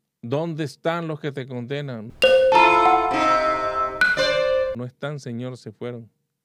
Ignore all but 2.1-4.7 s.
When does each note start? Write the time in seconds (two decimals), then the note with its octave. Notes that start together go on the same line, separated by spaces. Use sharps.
2.22 C5 F7
2.52 E4 F4 A4 A5 A#5
2.86 F#5
3.11 C3 D#4
4.01 F#6
4.17 C5 D5